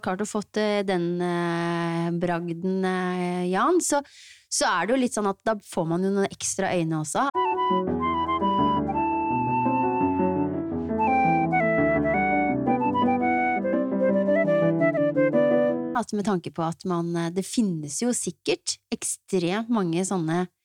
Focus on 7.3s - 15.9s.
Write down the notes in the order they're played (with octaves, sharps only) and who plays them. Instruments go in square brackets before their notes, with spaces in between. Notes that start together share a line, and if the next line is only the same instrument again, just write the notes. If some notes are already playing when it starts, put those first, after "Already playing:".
[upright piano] F#4 [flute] B5
[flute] A5
[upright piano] F#4 [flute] B5
[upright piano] F#3
E2
[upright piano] E4 [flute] C6
[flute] B5
[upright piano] E4 [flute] C6
[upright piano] G3 [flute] B5
[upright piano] D2
D2
[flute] G5
[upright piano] E4 [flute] A5
[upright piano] E4
B2
B2
C4
F#4
F#2
F#3
D3
E4
E2
A3
[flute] A5
[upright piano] C4 [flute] G5
[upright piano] E3
E3
[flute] F#5
[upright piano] A3 [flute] E5
[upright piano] D2
D2
[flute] E5
[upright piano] G3 [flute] F#5
[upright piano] D4
C3
[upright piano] B3 [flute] G5
[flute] A5
[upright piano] G2
[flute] B5
[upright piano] B3 [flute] G5
[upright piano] E4 [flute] F#5
[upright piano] E4
G3
[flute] C5
[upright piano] C4 [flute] D5
[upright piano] G3
[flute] C5
[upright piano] G3 [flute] D5
[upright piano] D4 [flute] D5
[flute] E5
[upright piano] E3 [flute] D5
[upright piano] E3
[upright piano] D3 [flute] E5
[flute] E5
[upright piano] D3 [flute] D5
[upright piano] D3 [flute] C5
[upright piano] B3 [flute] D5
[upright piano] B3
E4